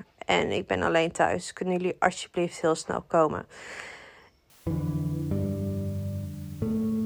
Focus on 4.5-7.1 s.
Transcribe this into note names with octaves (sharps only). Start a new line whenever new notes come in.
F2 D3 E3
G2 G3
A2 A3